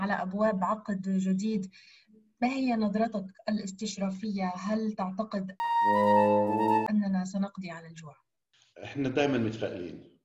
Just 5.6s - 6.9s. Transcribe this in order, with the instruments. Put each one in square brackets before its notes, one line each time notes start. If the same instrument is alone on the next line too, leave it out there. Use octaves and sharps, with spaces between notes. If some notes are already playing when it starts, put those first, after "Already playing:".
Already playing: [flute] A#5
[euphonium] G#2
[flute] B5
A#5
A5
[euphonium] A2 [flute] A5
[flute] A#5
A5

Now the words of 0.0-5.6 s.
على أبواب عقد جديد. ما هي نظرتك الاستشرافية؟ هل تعتقد